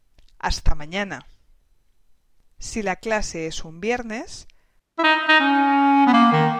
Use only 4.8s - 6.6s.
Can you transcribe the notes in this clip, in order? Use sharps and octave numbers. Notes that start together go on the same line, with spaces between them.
E4
D#4
D#4
C#4
B3
A#3
D#3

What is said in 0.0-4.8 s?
hasta mañana. Si la clase es un viernes,